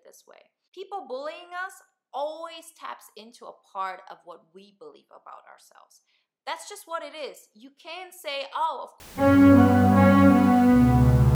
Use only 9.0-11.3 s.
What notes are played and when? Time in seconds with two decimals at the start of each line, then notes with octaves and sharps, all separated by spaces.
9.17 G2 C#4
9.56 B3
9.94 C#4
10.32 B3
10.70 C#2 B2